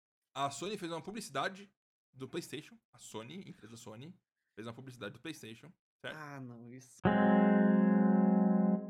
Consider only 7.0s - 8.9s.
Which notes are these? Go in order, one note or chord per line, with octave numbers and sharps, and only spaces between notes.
F#3 G#3 C4